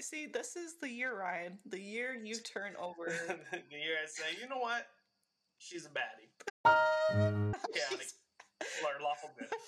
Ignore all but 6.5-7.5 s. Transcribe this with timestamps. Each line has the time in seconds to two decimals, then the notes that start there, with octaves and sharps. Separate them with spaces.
6.65 D#5 A#5 F6
7.10 G#2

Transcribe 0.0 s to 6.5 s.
See, this is the year, Ryan. The year you turn over. the year I say, you know what? She's a baddie.